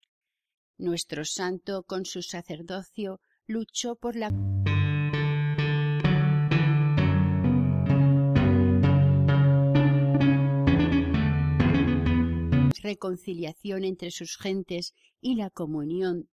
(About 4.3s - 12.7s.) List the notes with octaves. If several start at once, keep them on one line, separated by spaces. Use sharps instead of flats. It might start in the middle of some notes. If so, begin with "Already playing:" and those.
Already playing: G2
D3
D3
D3
D3 F#3
D3 E3
F#2 F#3
C#3 B3
C#3 C#4
F#2 B3
C#3
C#3
C#3 D4
D4
C#3 C#4
E2 C#4
D4
C#4
D3 A3
E2 B3
C#4
B3
E2 B3
C#3 B3